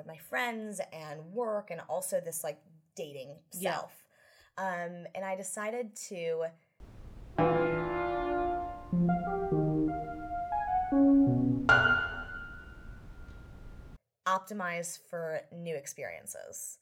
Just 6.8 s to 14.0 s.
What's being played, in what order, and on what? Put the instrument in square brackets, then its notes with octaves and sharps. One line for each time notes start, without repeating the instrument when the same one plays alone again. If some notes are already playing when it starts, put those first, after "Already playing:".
[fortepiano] E3 [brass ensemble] D4 F4
[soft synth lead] F3
F5
G4
D#3
F5
G#5
F#5
C#4
B2
[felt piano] F6 F#6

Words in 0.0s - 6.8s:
my friends and work and also this like dating Yeah. self. Um, and I decided to